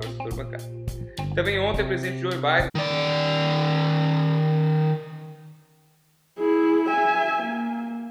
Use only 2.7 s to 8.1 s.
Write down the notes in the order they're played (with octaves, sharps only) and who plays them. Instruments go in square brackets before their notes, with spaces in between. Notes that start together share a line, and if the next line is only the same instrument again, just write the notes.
[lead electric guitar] D#3 D5
[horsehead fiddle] E4 G#4
E5 G#5
A#3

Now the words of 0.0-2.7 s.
para o setor bancário. Também ontem o presidente Joe Biden